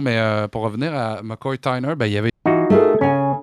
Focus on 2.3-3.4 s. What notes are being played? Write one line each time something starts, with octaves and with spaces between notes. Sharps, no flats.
E3 D#4 F4 F#4
A3 G#4 A#4
C#3 C#4 G#5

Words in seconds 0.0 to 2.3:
Mais euh, pour revenir à McCoy Tyner, ben, il avait